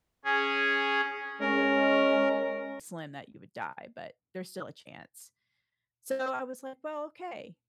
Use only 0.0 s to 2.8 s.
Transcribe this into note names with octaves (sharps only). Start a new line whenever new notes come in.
C#4 G#4
G#3 C#4 A#4